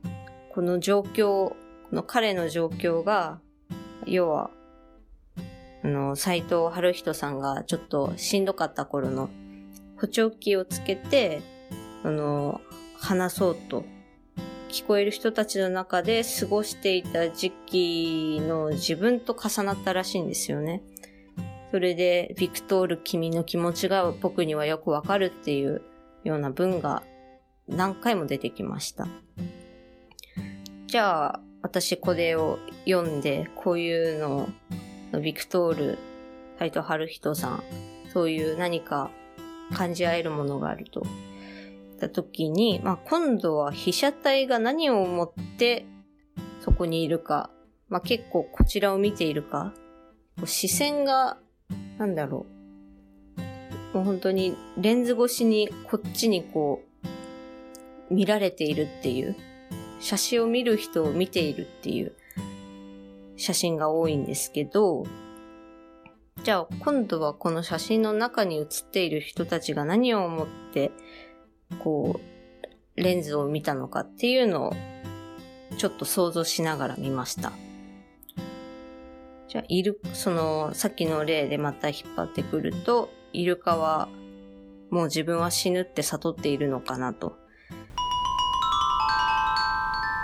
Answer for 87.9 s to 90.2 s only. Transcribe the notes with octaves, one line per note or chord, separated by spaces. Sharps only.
B5
B5
C6
B5
C6
E6
D6
C6
B5
A5
G6
B5
A5
C6
E6
G6
G6
A6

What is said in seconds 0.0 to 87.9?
この状況、この彼の状況が、要はあの、斎藤春人さんがちょっとしんどかった頃の補聴器をつけて、あの、話そうと、聞こえる人たちの中で過ごしていた時期の自分と重なったらしいんですよね。それで、ビクトール君の気持ちが僕にはよくわかるっていうような文が何回も出てきました。じゃあ、私これを読んで、こういうのをビクトール、斎藤春人さん、そういう何か感じ合えるものがあると。た時に、まあ、今度は被写体が何を思ってそこにいるか、まあ、結構こちらを見ているか、視線が、なんだろう。もう本当にレンズ越しにこっちにこう、見られているっていう、写真を見る人を見ているっていう、写真が多いんですけど、じゃあ今度はこの写真の中に写っている人たちが何を思って、こう、レンズを見たのかっていうのをちょっと想像しながら見ました。じゃあ、イル、その、さっきの例でまた引っ張ってくると、イルカはもう自分は死ぬって悟っているのかなと。